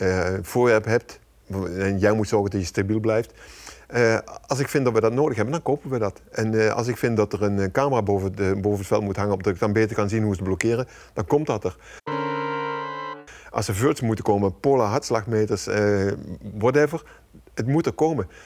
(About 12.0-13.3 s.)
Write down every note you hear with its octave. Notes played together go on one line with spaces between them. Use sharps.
D3 C#4 A#4 C5 B5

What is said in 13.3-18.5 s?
Als er virts moeten komen, polar hartslagmeters, eh, whatever, het moet er komen.